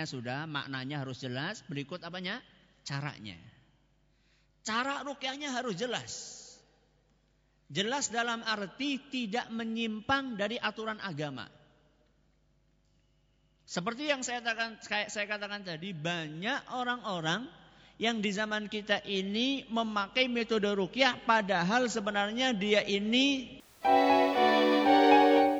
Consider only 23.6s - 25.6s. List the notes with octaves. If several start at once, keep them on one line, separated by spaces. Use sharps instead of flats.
C#4 F#4 B4 E5 G5
G#5
A3 D4 F#4 B4 D5 F#5
D4 G4 A#4 C#5 F#5 G5
G#5
G5